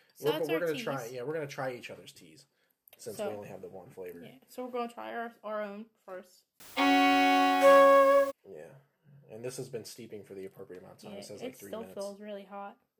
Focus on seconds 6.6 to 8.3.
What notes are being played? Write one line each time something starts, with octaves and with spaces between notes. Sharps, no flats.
C#4 F#4
C#5